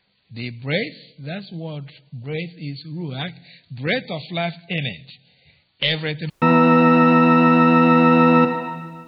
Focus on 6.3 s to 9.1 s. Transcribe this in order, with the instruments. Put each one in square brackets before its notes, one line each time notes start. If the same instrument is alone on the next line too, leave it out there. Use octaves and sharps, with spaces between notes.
[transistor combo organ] E3 B3 A#5 E6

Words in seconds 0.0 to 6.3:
the breath, that's what breath is, ruach, breath of life in it. Everything